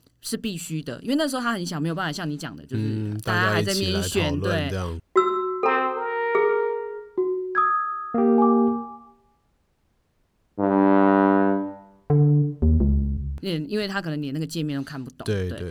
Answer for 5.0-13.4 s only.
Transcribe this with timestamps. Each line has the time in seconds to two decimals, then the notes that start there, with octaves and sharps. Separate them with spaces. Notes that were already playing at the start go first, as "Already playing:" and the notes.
5.16 F#4 E6
5.63 C4 A4 A#5
5.97 A#4
6.35 G#4
7.18 F#4
7.55 D#6 E6 G#6
8.14 A#3 G4
8.38 G#5 D6
10.59 G2
12.10 D3
12.62 D#2
12.80 C#2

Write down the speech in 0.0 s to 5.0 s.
是必须的，因为那时候他很小，没有办法像你讲的，就是大家还在那边选，对，